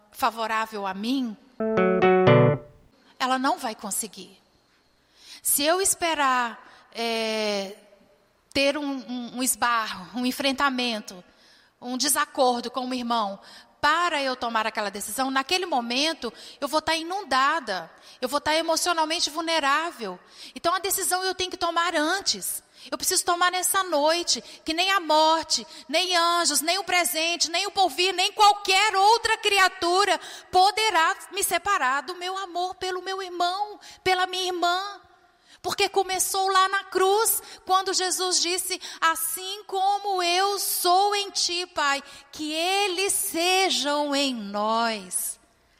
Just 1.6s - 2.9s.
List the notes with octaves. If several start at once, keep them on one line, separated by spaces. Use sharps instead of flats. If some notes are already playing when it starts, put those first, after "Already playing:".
Already playing: A3 A4
F#3
F#3 F#4
B2 D3 D4